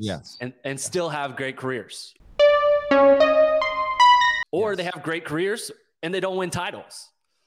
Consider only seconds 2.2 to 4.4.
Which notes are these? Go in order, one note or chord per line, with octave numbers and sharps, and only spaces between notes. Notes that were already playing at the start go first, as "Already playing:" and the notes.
D5
C#4
D#5
C6
B5
A#6